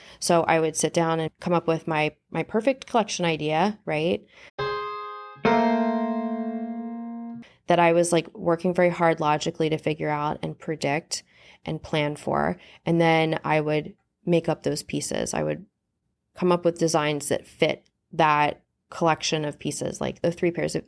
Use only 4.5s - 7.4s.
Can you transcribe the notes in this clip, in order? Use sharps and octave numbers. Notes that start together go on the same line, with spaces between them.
G#4 C5
A3 A#3 A#4 C5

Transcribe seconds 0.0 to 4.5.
So I would sit down and come up with my my perfect collection idea, right?